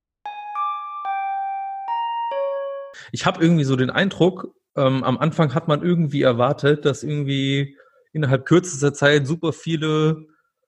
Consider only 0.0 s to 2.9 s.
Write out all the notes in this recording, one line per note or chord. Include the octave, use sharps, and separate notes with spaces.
G#5
D6
G5
A#5
C#5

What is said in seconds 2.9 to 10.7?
ich habe irgendwie so den Eindruck, ähm, am Anfang hat man irgendwie erwartet, dass irgendwie innerhalb kürzester Zeit super viele